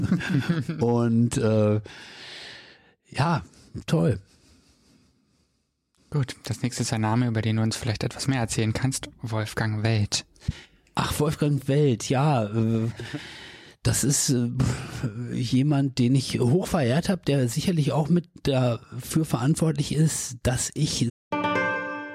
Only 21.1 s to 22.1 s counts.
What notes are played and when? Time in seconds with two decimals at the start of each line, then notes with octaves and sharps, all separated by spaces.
21.32 D4
21.44 D4
21.55 C5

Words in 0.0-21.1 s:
Und äh, ja, toll. Gut, das nächste ist ein Name, über den du uns vielleicht etwas mehr erzählen kannst. Wolfgang Welt. Ach, Wolfgang Welt, ja. Äh, das ist äh, jemand, den ich hoch verehrt habe, der sicherlich auch mit dafür verantwortlich ist, dass ich